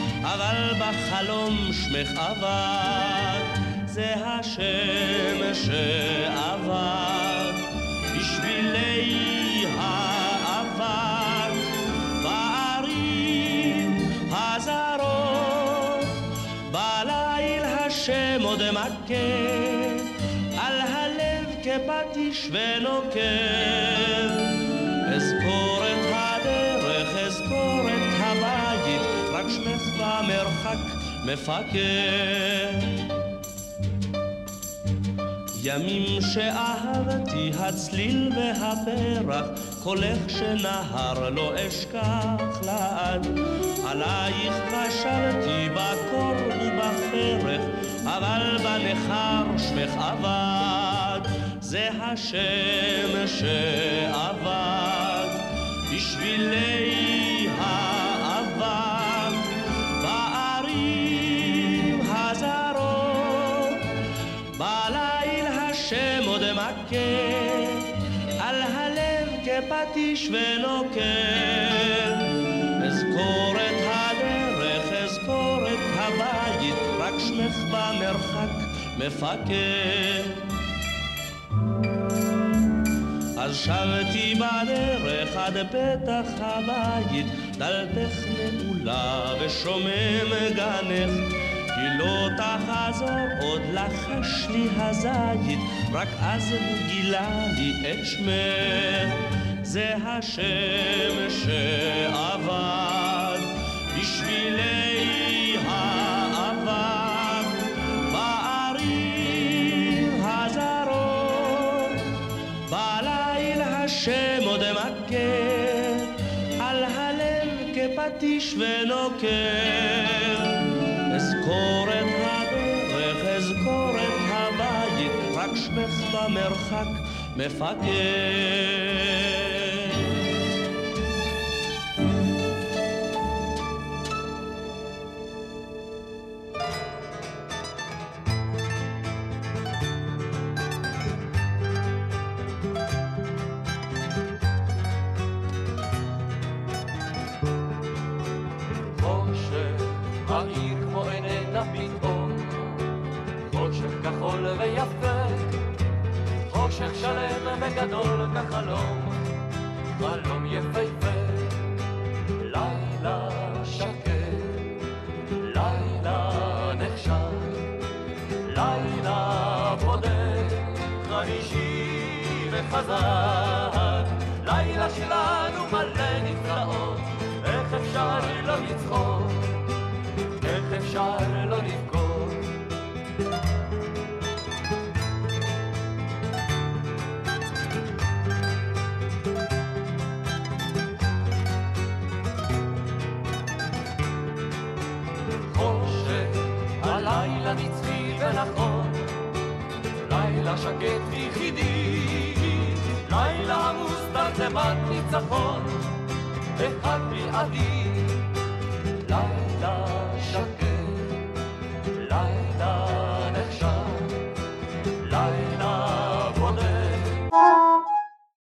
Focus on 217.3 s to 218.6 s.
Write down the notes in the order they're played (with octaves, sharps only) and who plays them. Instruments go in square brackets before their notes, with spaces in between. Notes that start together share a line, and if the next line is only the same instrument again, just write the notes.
[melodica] E4 [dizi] G#5
[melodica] F4
E4
[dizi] G#5